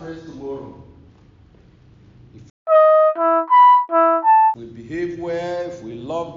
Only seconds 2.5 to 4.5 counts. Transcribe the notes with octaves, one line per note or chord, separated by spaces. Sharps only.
D#5
E4
B5
E4
A5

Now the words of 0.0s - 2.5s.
friends tomorrow. If